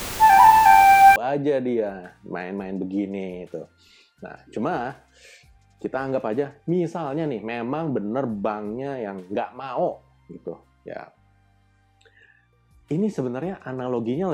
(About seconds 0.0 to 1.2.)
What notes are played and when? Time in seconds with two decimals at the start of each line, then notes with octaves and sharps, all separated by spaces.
0.20 A5
0.30 G5
0.39 B5
0.44 A5
0.65 G5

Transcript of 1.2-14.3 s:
aja dia main-main begini itu. Nah, cuma kita anggap aja misalnya nih memang bener banknya yang nggak mau gitu ya. Ini sebenarnya analoginya